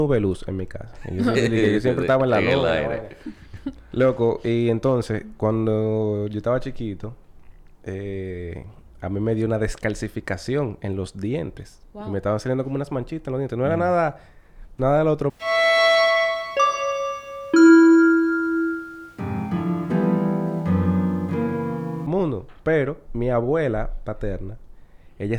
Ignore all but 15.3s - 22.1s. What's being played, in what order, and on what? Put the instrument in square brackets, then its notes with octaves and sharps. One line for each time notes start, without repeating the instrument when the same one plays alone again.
[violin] E5 C#6
[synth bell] C#5 D6
E4 F6
[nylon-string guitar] F2 G#2 C3
D3 F3 E4
E3 F3 G3 A3 B3 E4
F#2 F3 B3 D4
C#3 E3 A#3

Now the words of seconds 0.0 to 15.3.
nube luz en mi casa. Y yo, siempre- yo siempre estaba en la En el nube. Loco, y entonces, cuando yo estaba chiquito, eh, a mí me dio una descalcificación en los dientes. Wow. Y me estaban saliendo como unas manchitas en los dientes. No era nada, nada del otro